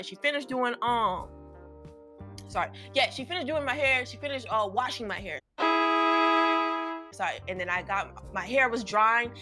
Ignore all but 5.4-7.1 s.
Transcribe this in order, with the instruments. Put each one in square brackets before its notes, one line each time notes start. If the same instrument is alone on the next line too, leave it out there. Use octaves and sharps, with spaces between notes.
[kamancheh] E4 G#4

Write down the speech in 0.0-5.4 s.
She finished doing um. Sorry. Yeah, she finished doing my hair. She finished uh washing my hair.